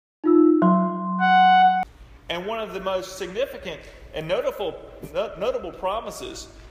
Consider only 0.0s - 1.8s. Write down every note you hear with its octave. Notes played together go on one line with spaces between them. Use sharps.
D#4 F4 E6
F#3 C6
F#5